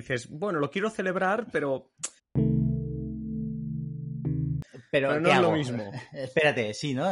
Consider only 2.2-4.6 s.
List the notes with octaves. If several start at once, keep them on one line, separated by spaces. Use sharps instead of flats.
C2 C3 D#3 A3
D2 C3 D#3